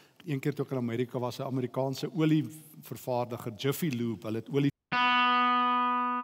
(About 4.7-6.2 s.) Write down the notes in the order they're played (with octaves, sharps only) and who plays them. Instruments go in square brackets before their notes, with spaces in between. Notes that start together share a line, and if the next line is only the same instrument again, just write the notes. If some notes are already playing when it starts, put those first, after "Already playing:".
[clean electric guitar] B3